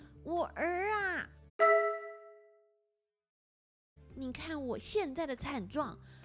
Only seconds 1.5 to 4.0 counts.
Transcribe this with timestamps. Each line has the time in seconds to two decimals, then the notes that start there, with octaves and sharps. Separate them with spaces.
1.59 G#4 E5 E6 B6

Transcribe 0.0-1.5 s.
我儿啊，